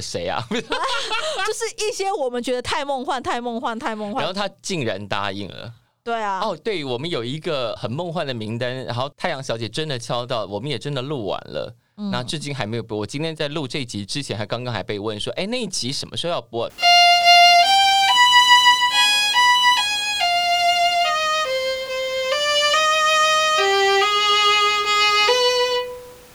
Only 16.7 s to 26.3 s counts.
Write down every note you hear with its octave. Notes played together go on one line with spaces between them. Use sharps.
F5
F5
G5
B5
G#5
B5
G#5
F5
D#5
C5
C5
D5
D#5
G4
G#4
G#4
B4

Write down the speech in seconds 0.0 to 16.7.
谁啊？就是一些我们觉得太梦幻、太梦幻、太梦幻。然后他竟然答应了。对啊，哦，对，我们有一个很梦幻的名单，然后太阳小姐真的敲到，我们也真的录完了。嗯那至今还没有播。我今天在录这集之前，还刚刚还被问说，哎，那一集什么时候要播？